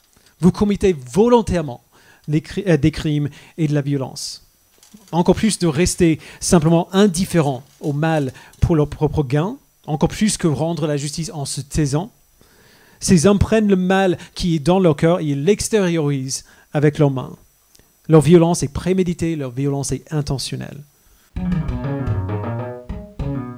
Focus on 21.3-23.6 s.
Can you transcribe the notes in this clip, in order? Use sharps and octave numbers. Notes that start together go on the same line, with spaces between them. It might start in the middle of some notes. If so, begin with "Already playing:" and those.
F#3
E3
D#3
C#3
B2
C#3
B2
G#2
F#2
G#2
A#2
B2
G#3
C#3
B2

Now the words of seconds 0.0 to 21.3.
Vous commettez volontairement euh, des crimes et de la violence. Encore plus de rester simplement indifférent au mal pour leur propre gain, encore plus que rendre la justice en se taisant. Ces hommes prennent le mal qui est dans leur cœur et l'extériorisent avec leurs mains. Leur violence est préméditée, leur violence est intentionnelle.